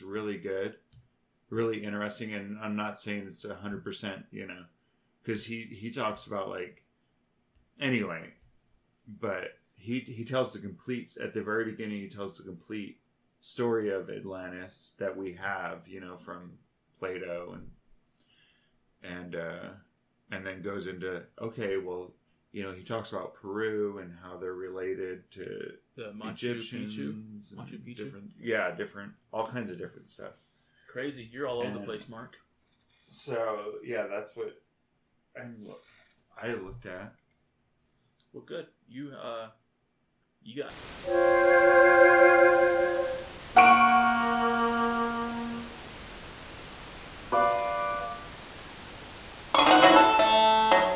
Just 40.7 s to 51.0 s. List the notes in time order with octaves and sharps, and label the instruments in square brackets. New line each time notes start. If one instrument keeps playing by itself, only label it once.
[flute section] F4 C5 C#5 G5
[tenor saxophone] A#3 [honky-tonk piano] F#5 C#6 D7
[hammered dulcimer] B4 D5 F5
[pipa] D3 C#6
D#3 F3 F#5
B2 F#3 E4 F#4
A4
A3
F#3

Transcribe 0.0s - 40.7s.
really good, really interesting. And I'm not saying it's hundred percent, you know, because he he talks about like anyway, but he he tells the complete at the very beginning. He tells the complete story of Atlantis that we have, you know, from Plato and and uh, and then goes into okay, well, you know, he talks about Peru and how they're related to the Machu. Egyptians, and Machu Picchu? different, yeah, different, all kinds of different stuff. Crazy, you're all over the place, Mark. So yeah, that's what I look, I looked at. Well, good. You uh, you got.